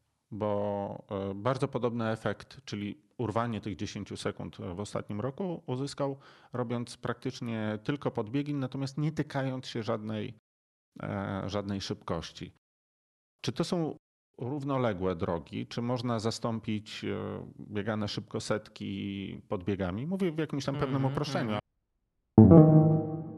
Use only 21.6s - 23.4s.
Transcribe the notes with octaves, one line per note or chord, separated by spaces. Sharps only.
A2
F#2
E3
D#3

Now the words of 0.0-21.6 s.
bo e, bardzo podobny efekt, czyli urwanie tych 10 sekund w ostatnim roku uzyskał, robiąc praktycznie tylko podbiegi, natomiast nie tykając się żadnej, e, żadnej szybkości. Czy to są równoległe drogi? Czy można zastąpić e, biegane szybko setki podbiegami? Mówię w jakimś tam pewnym mm, uproszczeniu, mm.